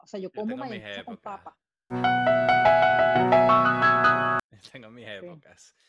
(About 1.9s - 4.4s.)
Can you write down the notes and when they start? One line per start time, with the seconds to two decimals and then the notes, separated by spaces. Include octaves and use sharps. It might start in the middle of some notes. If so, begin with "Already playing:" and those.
Already playing: B2 F#3
2.04 F#5
2.27 E5
2.49 F#5
2.65 E5 G#5
2.82 F#5
2.99 E5
3.15 B2 F#5
3.19 F#3
3.32 E5 G#5
3.49 C#6 E6
3.65 D#6 F#6
3.82 E6 G#6
4.04 D#6 F#6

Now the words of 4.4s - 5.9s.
Tengo mis épocas.